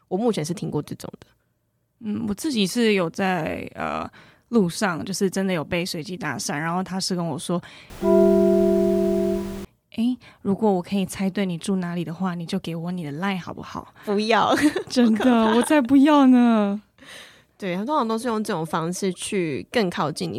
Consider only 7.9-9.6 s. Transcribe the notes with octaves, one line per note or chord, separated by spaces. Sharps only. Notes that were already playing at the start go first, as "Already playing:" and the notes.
G3 F4 G4 E5 B5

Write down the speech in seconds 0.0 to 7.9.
我目前是听过这种的。嗯，我自己是有在呃路上，就是真的有被随机搭讪，然后他是跟我说。